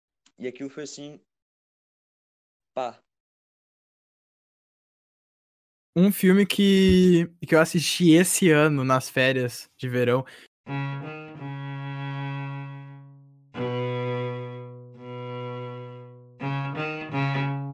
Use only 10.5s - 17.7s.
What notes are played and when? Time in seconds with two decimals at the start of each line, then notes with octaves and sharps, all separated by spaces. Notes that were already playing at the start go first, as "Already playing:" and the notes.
10.67 C#3
11.03 D#3
11.38 C#3
13.54 B2
14.97 B2
16.40 C#3
16.76 D#3
17.12 C#3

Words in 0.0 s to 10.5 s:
E aquilo foi assim. Pá. Um filme que, que eu assisti esse ano nas férias de verão,